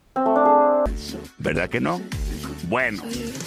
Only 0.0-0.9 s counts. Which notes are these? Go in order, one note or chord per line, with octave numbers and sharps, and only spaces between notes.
C4
A3
D4
G#4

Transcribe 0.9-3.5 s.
¿Verdad que no? Bueno,